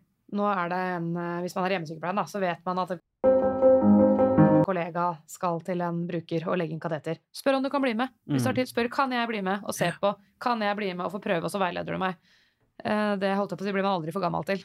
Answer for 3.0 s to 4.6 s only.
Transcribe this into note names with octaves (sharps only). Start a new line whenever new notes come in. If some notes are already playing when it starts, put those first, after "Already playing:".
C4
C4
C4
G#2
C4
C4
D#3